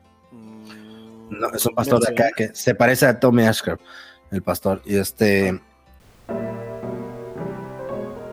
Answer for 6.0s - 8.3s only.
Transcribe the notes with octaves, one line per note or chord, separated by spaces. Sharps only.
A#2 G3 A#3 E5
B2 G3 A#3
C3 E3 G3
C5
B2 G#3 C#5
A#4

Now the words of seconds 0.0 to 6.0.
Mm, no, es un pastor de acá que se parece a Tommy Ashcraft, el pastor, y este.